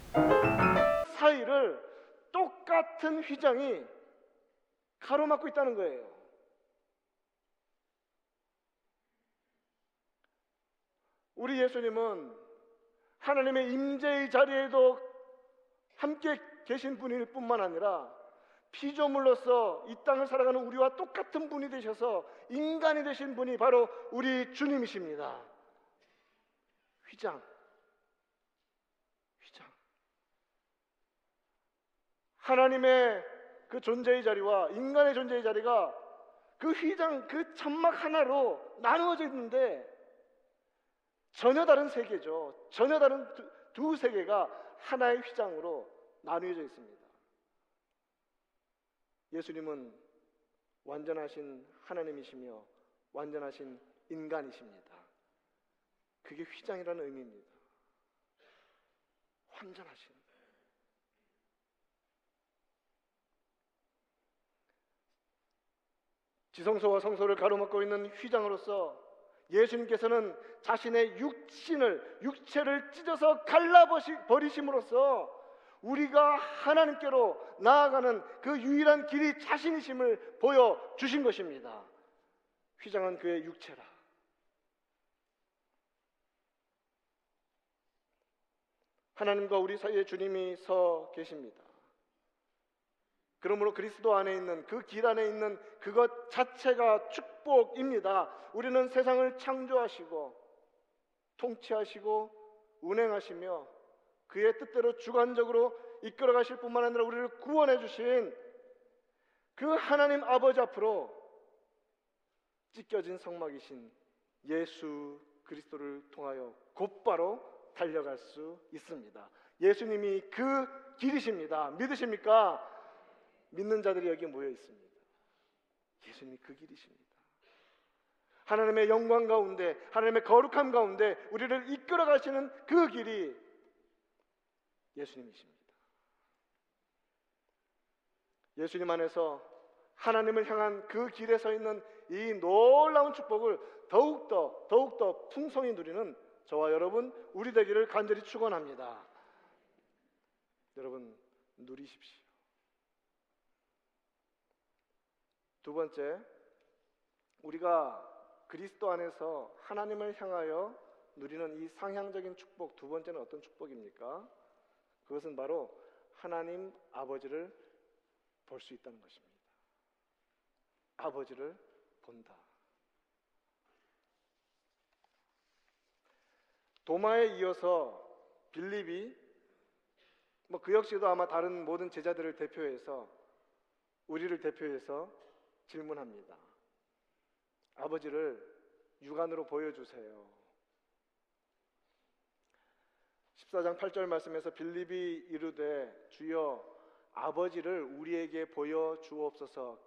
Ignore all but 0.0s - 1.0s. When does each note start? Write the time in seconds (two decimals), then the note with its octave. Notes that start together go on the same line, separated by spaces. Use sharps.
0.14 D2 D#3 D#4 B4 F5
0.29 G#4 A4 C5
0.42 C2 A2 E7
0.58 F1 F#3 E6 F6 D#7
0.76 D5 E5 E6